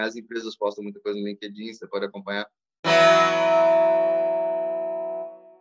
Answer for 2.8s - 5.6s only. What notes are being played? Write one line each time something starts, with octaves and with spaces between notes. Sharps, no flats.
E3 F#3 B3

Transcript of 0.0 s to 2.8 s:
As empresas postam muita coisa no LinkedIn, você pode acompanhar.